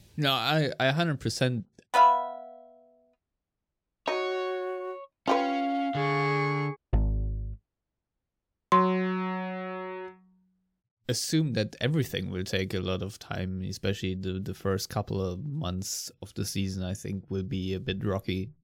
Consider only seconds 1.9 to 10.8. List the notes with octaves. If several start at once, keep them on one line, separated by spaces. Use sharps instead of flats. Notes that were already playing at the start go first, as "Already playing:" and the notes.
B3 B4 E5 F5
D#4 F#4 C#5
C#4 F4 G4 B4 F5
D3 G#4 C#6
G#1
F#3 C6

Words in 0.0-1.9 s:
No, I I hundred percent